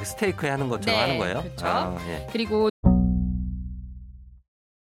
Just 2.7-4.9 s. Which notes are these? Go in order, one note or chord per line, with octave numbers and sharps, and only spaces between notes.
D#1 B1 F#3 B3